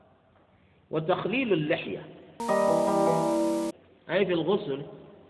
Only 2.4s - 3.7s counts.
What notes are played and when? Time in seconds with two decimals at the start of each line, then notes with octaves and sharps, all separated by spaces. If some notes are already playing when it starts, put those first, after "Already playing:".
Already playing: A#3
2.48 G3 D#5
2.68 E3
2.87 G3
3.06 E3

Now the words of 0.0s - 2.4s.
وتخليل اللحية.